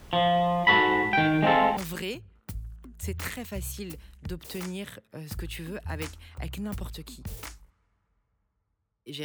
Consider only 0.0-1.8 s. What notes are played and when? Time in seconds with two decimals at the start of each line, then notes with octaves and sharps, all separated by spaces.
0.13 F3
0.67 G#2 C3 F#4 A4 B5
1.13 D#3 G5
1.43 G#3 C4 F4 A4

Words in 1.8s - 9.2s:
vrai, c'est très facile d'obtenir ce que tu veux avec, n'importe qui. J'ai